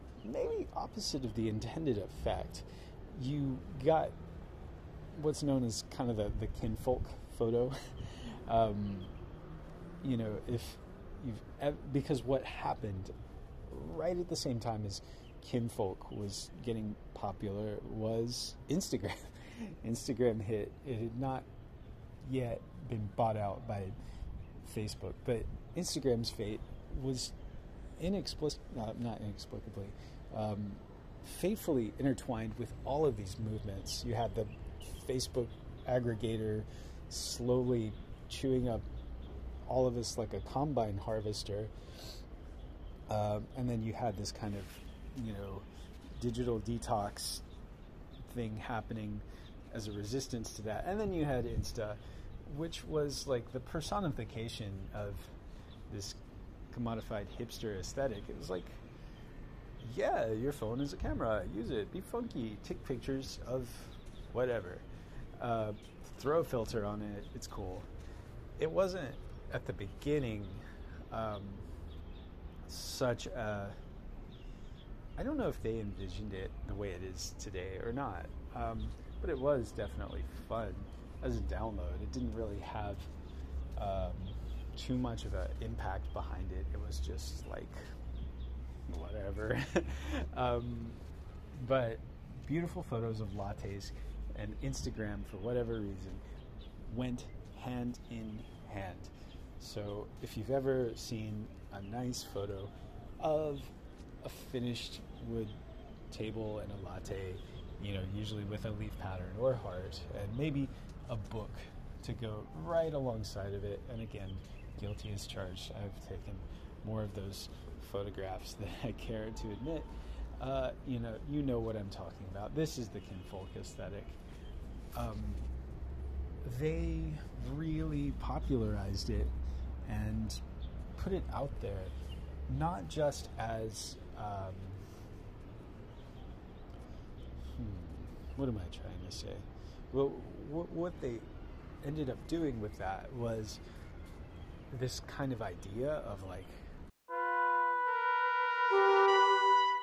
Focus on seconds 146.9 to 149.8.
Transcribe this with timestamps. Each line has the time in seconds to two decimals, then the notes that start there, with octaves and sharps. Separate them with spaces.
147.10 F4 B4
147.88 A#4
148.70 G4
149.08 B5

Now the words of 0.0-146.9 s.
maybe opposite of the intended effect. You got what's known as kind of the, the kinfolk photo. um, you know, if you've because what happened right at the same time as kinfolk was getting popular was Instagram. Instagram hit. It had not yet been bought out by Facebook, but Instagram's fate was inexplicably, not inexplicably, um, fatefully intertwined with all of these movements. You had the Facebook aggregator slowly chewing up all of us like a combine harvester. Um, and then you had this kind of, you know, digital detox thing happening as a resistance to that. And then you had Insta, which was like the personification of this commodified hipster aesthetic. It was like, yeah, your phone is a camera. Use it. Be funky. Take pictures of whatever. Uh, throw filter on it. It's cool. It wasn't at the beginning um, such a. I don't know if they envisioned it the way it is today or not, um, but it was definitely fun as a download. It didn't really have um, too much of an impact behind it. It was just like whatever. um, but beautiful photos of lattes and Instagram, for whatever reason, went hand in hand. So if you've ever seen a nice photo of a finished wood table and a latte, you know, usually with a leaf pattern or heart, and maybe a book to go right alongside of it. And again, guilty as charged. I've taken more of those photographs than I care to admit. Uh, you know, you know what I'm talking about. This is the kinfolk aesthetic. Um, they really popularized it and put it out there, not just as um, hmm, what am I trying to say? Well, what, what they ended up doing with that was this kind of idea of like